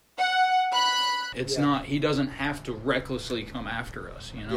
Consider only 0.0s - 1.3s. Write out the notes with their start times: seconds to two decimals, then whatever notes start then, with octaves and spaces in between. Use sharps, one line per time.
0.19 F#5
0.74 B5 F#6